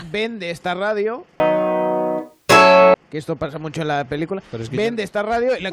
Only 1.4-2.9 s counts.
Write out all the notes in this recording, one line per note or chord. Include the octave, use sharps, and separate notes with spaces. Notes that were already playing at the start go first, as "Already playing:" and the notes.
Already playing: D#3 F#3 B3 D#4
F#3 C#4 E4 A4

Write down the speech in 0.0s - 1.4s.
Vende esta radio,